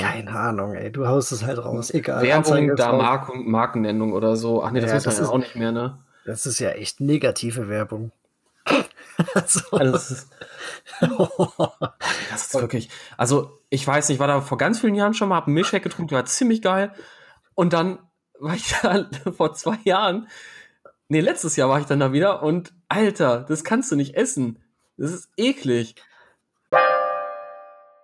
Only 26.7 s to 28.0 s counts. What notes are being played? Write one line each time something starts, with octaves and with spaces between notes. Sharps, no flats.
C5 D5 D#5 F5 G5 G#5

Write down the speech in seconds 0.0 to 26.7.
Keine Ahnung, ey. Du haust es halt raus. Egal. Werbung, da Marken, Markennennung oder so. Ach nee, das ja, muss man ja auch nicht mehr, ne? Das ist ja echt negative Werbung. also, also das, ist, das ist wirklich. Also, ich weiß nicht, ich war da vor ganz vielen Jahren schon mal, hab einen Milchshake getrunken, der war ziemlich geil. Und dann war ich da vor zwei Jahren, nee, letztes Jahr war ich dann da wieder und Alter, das kannst du nicht essen. Das ist eklig.